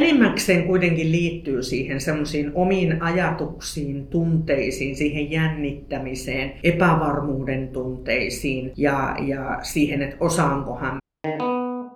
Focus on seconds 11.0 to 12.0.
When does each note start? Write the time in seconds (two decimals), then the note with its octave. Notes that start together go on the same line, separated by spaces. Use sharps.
11.24 D#3
11.40 B3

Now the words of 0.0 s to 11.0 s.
enimmäkseen kuitenkin liittyy siihen semmoisiin omiin ajatuksiin, tunteisiin, siihen jännittämiseen, epävarmuuden tunteisiin ja, ja siihen, että osaankohan